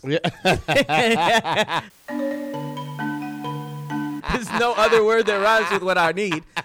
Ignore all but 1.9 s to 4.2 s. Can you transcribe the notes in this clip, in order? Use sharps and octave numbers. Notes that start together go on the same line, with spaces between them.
B3 D4 D5
C#5
D5
D3 A5
B5
A3 D4 A5
F#5
D3 B5
A3 D4 A5